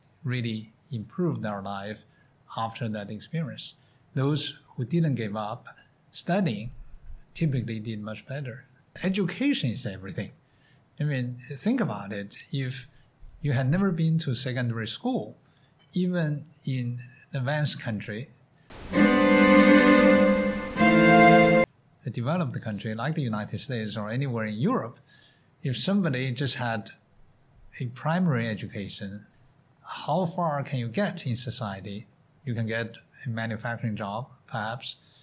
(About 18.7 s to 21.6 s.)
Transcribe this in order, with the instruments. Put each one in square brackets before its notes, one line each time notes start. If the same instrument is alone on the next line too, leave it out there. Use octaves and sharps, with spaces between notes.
[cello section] G3 G#3 B3 D4 C5
D#3 E3 A3 C5 F5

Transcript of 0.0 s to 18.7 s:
really improved their life after that experience. Those who didn't give up studying typically did much better. Education is everything. I mean, think about it. If you had never been to secondary school, even in advanced country,